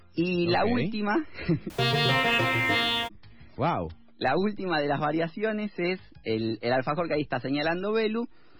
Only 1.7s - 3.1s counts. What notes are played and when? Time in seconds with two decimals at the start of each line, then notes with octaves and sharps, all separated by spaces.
1.78 C3 A#3
1.93 D3 A#3
2.05 C3 C4
2.24 A#3
2.39 A#2 C4
2.55 A#2
2.69 G#2 A#3